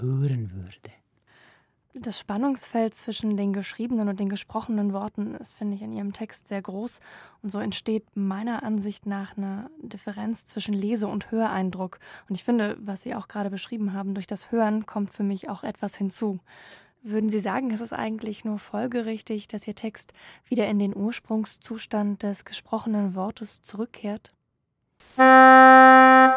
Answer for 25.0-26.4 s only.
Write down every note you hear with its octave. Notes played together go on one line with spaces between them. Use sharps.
C4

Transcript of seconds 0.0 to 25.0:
hören würde. Das Spannungsfeld zwischen den geschriebenen und den gesprochenen Worten ist, finde ich, in Ihrem Text sehr groß. Und so entsteht meiner Ansicht nach eine Differenz zwischen Lese- und Höreindruck. Und ich finde, was Sie auch gerade beschrieben haben, durch das Hören kommt für mich auch etwas hinzu. Würden Sie sagen, es ist eigentlich nur folgerichtig, dass Ihr Text wieder in den Ursprungszustand des gesprochenen Wortes zurückkehrt?